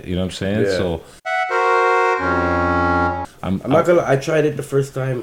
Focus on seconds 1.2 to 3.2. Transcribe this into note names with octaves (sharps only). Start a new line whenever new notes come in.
E5 F#5
F#4 A#4 C5
F2 C#4